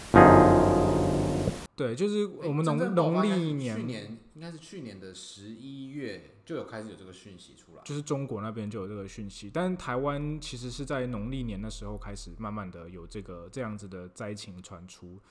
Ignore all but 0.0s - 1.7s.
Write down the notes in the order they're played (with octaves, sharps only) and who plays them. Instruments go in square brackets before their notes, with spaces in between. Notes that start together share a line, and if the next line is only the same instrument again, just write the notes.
[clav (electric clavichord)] G1 F#2 F3 D#4 G#4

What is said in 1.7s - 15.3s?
对，就是我们农农历年去年，年应该是去年的十一月就有开始有这个讯息出来。就是中国那边就有这个讯息，但台湾其实是在农历年的时候开始慢慢的有这个这样子的灾情传出。